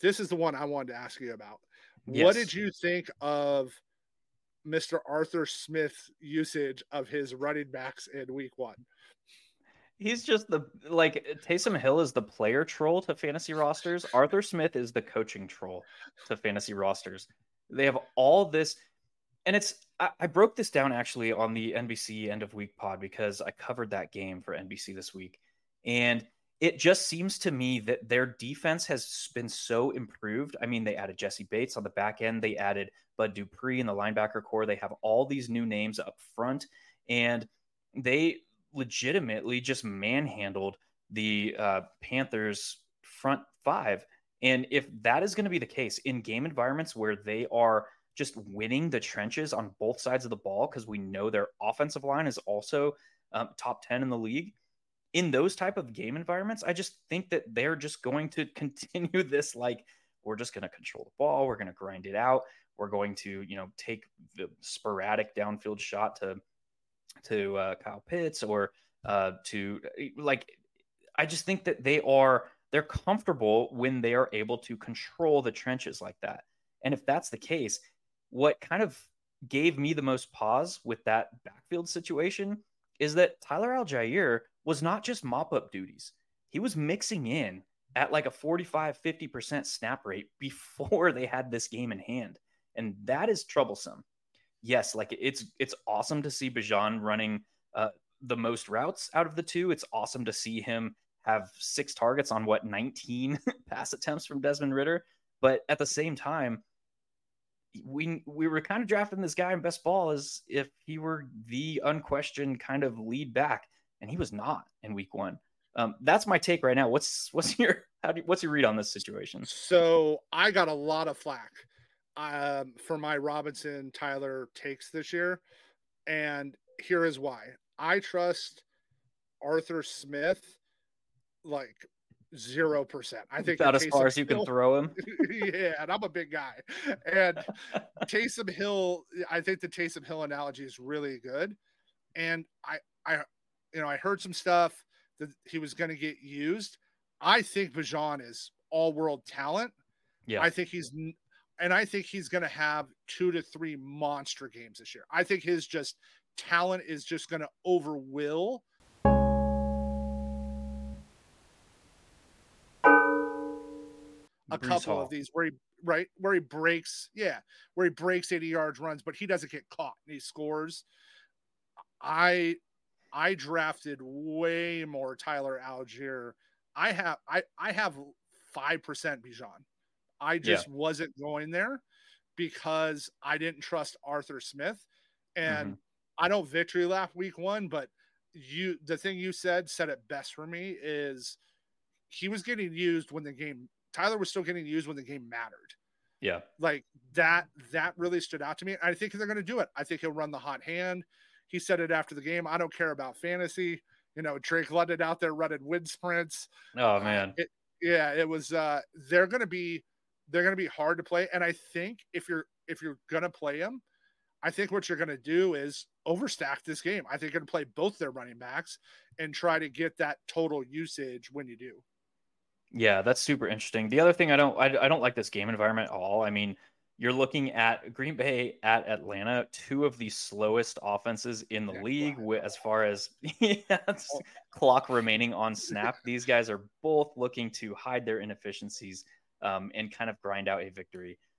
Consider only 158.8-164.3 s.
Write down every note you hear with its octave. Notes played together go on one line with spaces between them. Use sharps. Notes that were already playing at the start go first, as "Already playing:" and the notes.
C2 G#3 C#5 G#5
D4 A4 A#4 C#5 G#5 B5